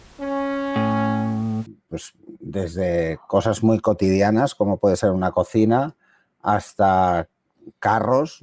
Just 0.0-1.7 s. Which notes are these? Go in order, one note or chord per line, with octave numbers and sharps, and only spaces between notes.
C#4
A2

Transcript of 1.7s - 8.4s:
pues desde cosas muy cotidianas como puede ser una cocina hasta carros,